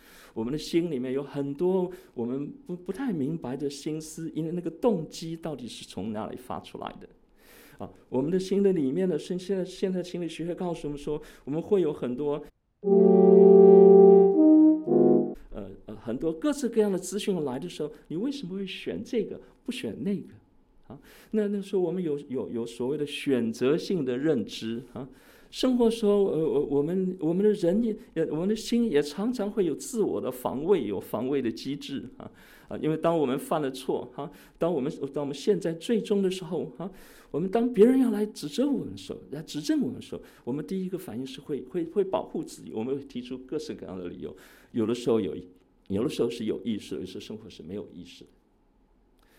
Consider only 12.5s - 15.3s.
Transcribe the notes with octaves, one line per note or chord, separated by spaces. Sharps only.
F#3 A3 G4
D#4
D#3 G#3 B3 D#4 F4 F#4